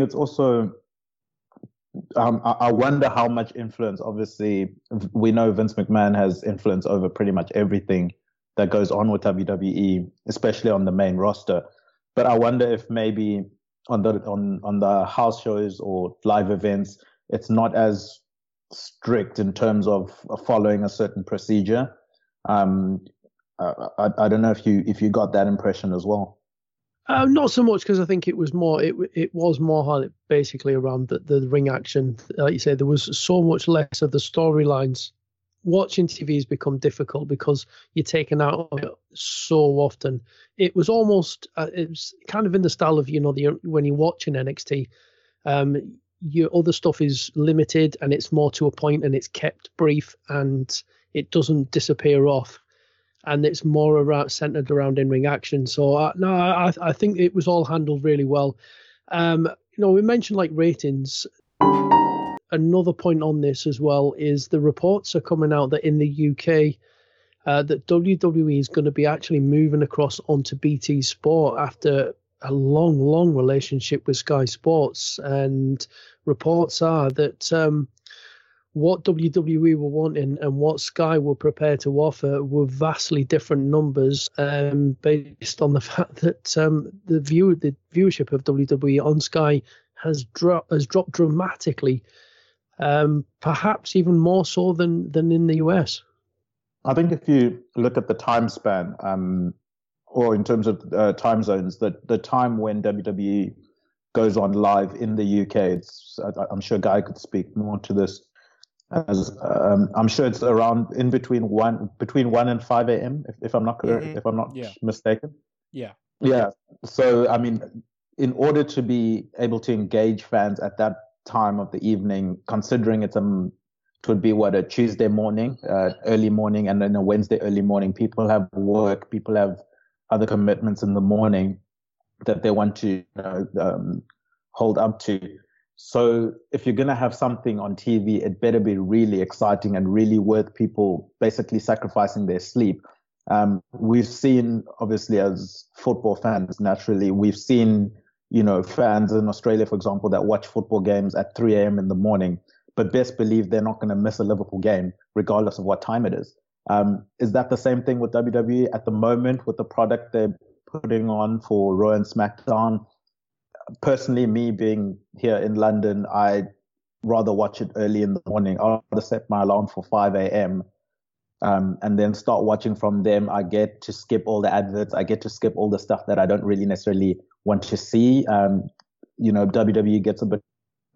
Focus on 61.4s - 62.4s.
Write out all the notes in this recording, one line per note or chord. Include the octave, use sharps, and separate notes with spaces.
D3 G3 C#4 B5
A#5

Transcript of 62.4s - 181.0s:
Another point on this as well is the reports are coming out that in the UK. Uh, that WWE is going to be actually moving across onto BT Sport after a long, long relationship with Sky Sports, and reports are that um, what WWE were wanting and what Sky were prepared to offer were vastly different numbers, um, based on the fact that um, the view the viewership of WWE on Sky has dropped has dropped dramatically, um, perhaps even more so than than in the US. I think if you look at the time span, um, or in terms of uh, time zones, that the time when WWE goes on live in the UK, it's I, I'm sure Guy could speak more to this as um, I'm sure it's around in between one between one and five a.m. If, if I'm not correct, mm-hmm. if I'm not yeah. mistaken. Yeah. Yeah. So I mean, in order to be able to engage fans at that time of the evening, considering it's a it would be what a Tuesday morning, uh, early morning, and then a Wednesday early morning. People have work, people have other commitments in the morning that they want to you know, um, hold up to. So if you're going to have something on TV, it better be really exciting and really worth people basically sacrificing their sleep. Um, we've seen, obviously, as football fans, naturally, we've seen, you know, fans in Australia, for example, that watch football games at 3 a.m. in the morning but best believe they're not going to miss a Liverpool game, regardless of what time it is. Um, is that the same thing with WWE at the moment with the product they're putting on for Raw and SmackDown? Personally, me being here in London, I rather watch it early in the morning. I'll set my alarm for 5 a.m. Um, and then start watching from them. I get to skip all the adverts. I get to skip all the stuff that I don't really necessarily want to see. Um, you know, WWE gets a bit